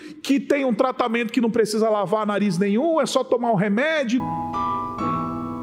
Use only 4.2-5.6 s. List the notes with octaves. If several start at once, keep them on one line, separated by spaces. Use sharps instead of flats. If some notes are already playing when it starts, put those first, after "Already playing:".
Already playing: G#2 E3 B3 G#5 B5
B5 D6
G#2 E3 B3 C#6 E6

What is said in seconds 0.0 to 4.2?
que tem um tratamento que não precisa lavar nariz nenhum, é só tomar um remédio,